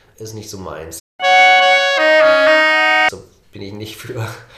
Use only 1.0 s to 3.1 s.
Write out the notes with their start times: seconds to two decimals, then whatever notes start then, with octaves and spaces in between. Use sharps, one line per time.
1.23 C#5 F#5
1.61 C#5
1.98 D#4 D#5
2.23 C#4
2.47 D#4
2.73 F#5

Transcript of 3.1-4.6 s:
So bin ich nicht für,